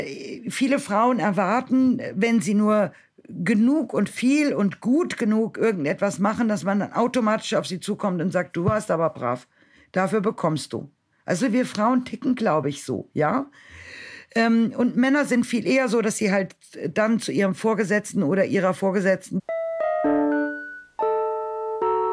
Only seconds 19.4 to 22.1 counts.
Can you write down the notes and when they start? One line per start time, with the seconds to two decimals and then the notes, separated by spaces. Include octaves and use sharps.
19.49 E5
19.80 D#5 F5
20.04 D4 A4 D5
20.32 F#6
20.99 A4 D#5 A5
21.82 F#4 A4 A#5 E6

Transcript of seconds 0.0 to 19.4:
viele Frauen erwarten, wenn sie nur genug und viel und gut genug irgendetwas machen, dass man dann automatisch auf sie zukommt und sagt, du warst aber brav. Dafür bekommst du. Also wir Frauen ticken, glaube ich, so, ja. Ähm, und Männer sind viel eher so, dass sie halt dann zu ihrem Vorgesetzten oder ihrer Vorgesetzten